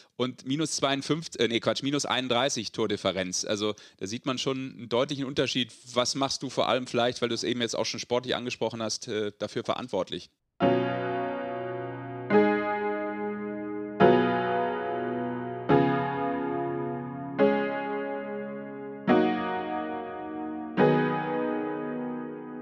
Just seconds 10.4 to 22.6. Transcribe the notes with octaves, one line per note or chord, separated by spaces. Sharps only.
B2 F#3 C#4 F4
G#3 D#4 G#4
B2 F#3 B3 F4 G#4
C#3 F3 B3 F4 G#4
G#3 C#4 G#4
F#3 A#3 D#4 F#4
D#3 F#3 B3 D#4 G#4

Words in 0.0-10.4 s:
und minus 52, äh, nee Quatsch, minus 31 Tordifferenz. Also da sieht man schon einen deutlichen Unterschied. Was machst du vor allem vielleicht, weil du es eben jetzt auch schon sportlich angesprochen hast, äh, dafür verantwortlich?